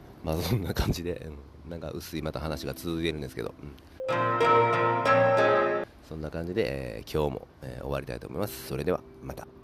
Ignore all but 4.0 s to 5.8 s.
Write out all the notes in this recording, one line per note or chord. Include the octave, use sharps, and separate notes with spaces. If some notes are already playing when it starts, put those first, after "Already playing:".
Already playing: C5
A#2 F3 C4
A#2 F3 C4 A#4
A#2 F3 C4
A#2 F3 C4 C#5
F3 G#3 C4